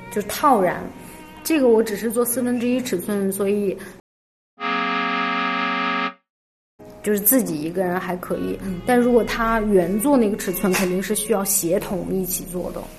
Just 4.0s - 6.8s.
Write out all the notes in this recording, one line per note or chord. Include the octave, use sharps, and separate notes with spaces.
F#3 A#3 C4 G#4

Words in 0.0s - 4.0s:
就是套染。这个我只是做四分之一尺寸，所以